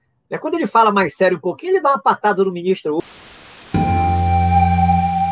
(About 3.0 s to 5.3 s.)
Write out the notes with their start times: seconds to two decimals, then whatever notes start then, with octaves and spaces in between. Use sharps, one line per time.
3.74 F2 G5